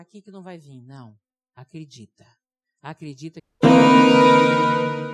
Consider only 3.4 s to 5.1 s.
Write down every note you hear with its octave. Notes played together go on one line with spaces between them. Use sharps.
D3 E3 A#3 C4 D#4 A#4 B4